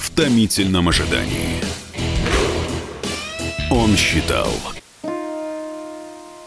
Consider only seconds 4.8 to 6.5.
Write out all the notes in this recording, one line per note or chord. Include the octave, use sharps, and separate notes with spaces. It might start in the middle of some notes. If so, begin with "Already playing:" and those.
D#4 F4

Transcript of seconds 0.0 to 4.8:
томительном ожидании. Он считал